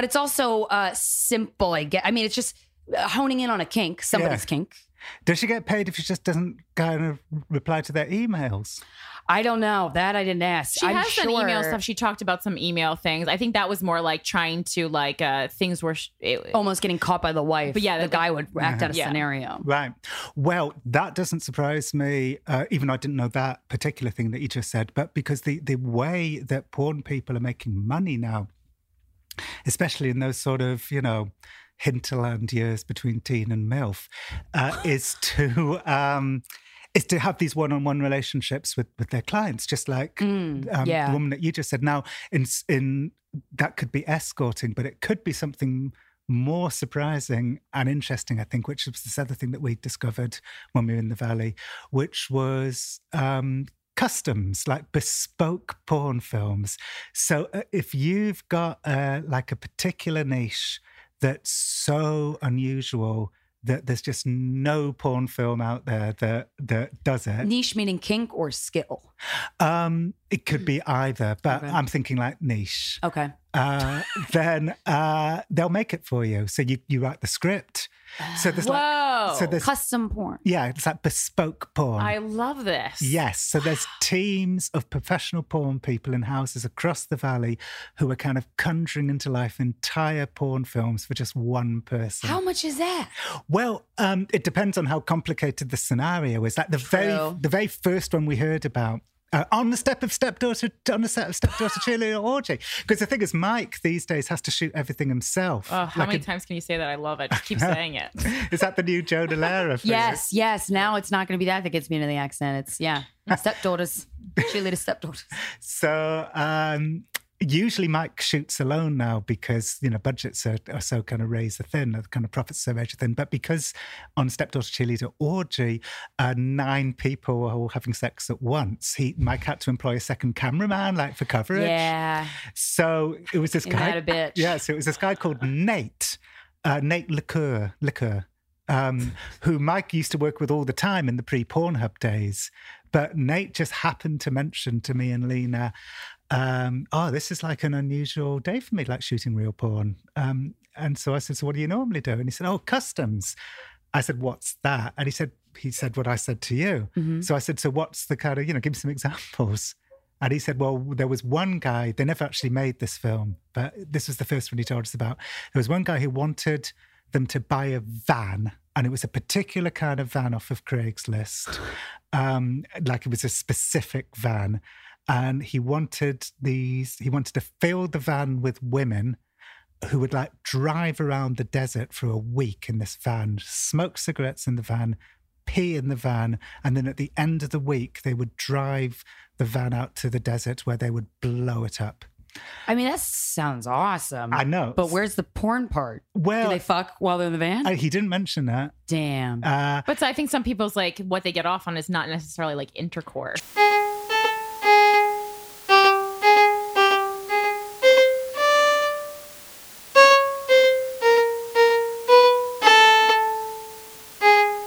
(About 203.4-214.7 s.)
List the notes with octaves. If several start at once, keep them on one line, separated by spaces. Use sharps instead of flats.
G#4
A4
G#4
G4
G#4
G4
G#4
C5
D5
C#5
C5
A#4
A#4
B4
A4
G#4